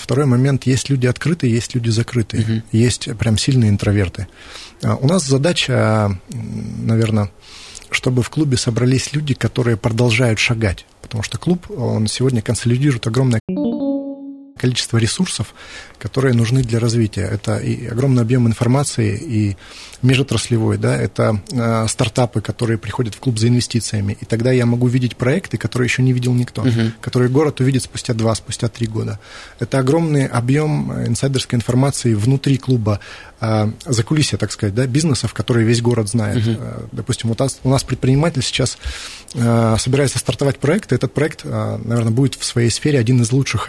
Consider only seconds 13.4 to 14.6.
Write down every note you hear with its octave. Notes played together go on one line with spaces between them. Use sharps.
F#3
D4
A#3
D4
C#4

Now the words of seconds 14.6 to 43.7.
количество ресурсов, которые нужны для развития. Это и огромный объем информации, и межотраслевой, да, это э, стартапы, которые приходят в клуб за инвестициями, и тогда я могу видеть проекты, которые еще не видел никто, uh-huh. которые город увидит спустя два, спустя три года. Это огромный объем инсайдерской информации внутри клуба, э, за кулисья, так сказать, да, бизнесов, которые весь город знает. Uh-huh. Допустим, у нас, у нас предприниматель сейчас э, собирается стартовать проект, и этот проект, наверное, будет в своей сфере один из лучших,